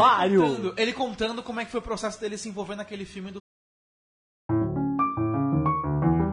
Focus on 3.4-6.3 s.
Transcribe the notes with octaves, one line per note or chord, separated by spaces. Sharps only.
A2
D1
C#4
D6
A2
C#3
D#2
C#6
D2
E2
G3